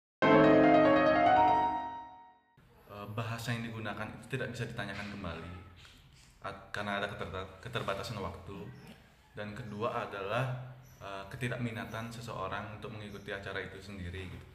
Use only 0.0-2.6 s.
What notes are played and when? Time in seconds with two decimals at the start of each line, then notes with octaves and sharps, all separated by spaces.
0.22 D#3 A3 C4 C5
0.33 C#5
0.44 D#5
0.54 D#5
0.64 F5
0.74 D#5
0.85 C#5
0.96 D#5
1.06 D#5
1.15 F5
1.26 F#5
1.36 A#5
1.48 A#5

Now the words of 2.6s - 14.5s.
eh, bahasa yang digunakan itu tidak bisa ditanyakan kembali karena ada keter- keterbatasan waktu dan kedua adalah uh, ketidakminatan seseorang untuk mengikuti acara itu sendiri gitu.